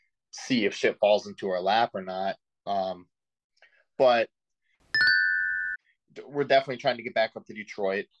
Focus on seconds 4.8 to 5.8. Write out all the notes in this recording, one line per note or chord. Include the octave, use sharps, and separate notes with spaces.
A6
F#6
G6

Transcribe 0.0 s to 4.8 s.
see if shit falls into our lap or not. Um, but